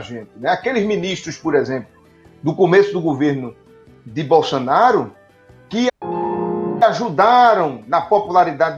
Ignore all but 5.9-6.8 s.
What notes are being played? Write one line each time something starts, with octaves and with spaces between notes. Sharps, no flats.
A#2 F3 G#3 G#5
A5
A#5
A#2 F3 G#3
D3 F#3